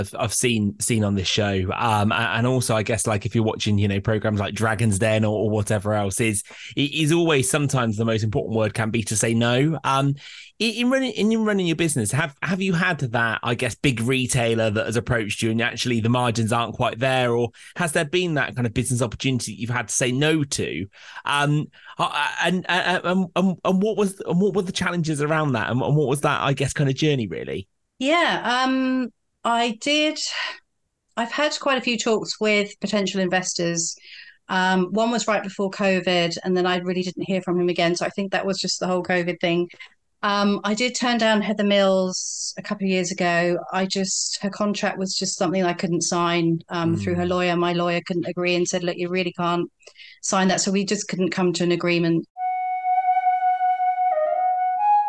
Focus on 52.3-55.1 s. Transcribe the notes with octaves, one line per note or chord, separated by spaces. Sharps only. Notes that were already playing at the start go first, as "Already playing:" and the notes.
F#5
D#5
F5
F#5
F#5
G#5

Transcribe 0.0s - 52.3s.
have, I've seen seen on this show, um, and also I guess like if you're watching, you know, programs like Dragon's Den or, or whatever else, is is always sometimes the most important word can be to say no. Um, in running in running your business, have have you had that? I guess big retailer that has approached you, and actually the margins aren't quite there, or has there been that kind of business opportunity that you've had to say no to? Um, and and and, and what was and what were the challenges around that, and, and what was that? I guess kind of journey really. Yeah, um, I did. I've had quite a few talks with potential investors. Um, one was right before COVID, and then I really didn't hear from him again. So I think that was just the whole COVID thing. Um, I did turn down Heather Mills a couple of years ago. I just her contract was just something I couldn't sign um, mm. through her lawyer. My lawyer couldn't agree and said, "Look, you really can't sign that." So we just couldn't come to an agreement.